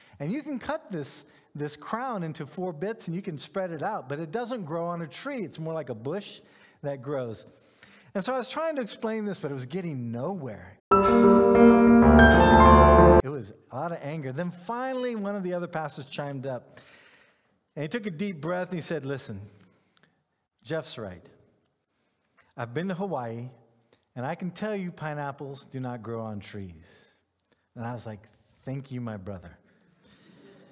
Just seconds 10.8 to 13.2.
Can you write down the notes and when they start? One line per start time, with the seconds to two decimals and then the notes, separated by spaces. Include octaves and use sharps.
10.91 G3 E6
11.08 A#3
11.24 G3
11.38 A#3
11.55 A#3
11.70 A#3
11.87 A#3
12.02 D2
12.18 A3 G6
12.34 F3
12.40 A5
12.51 D2
12.60 C6
12.65 D2
12.82 A3
12.98 F3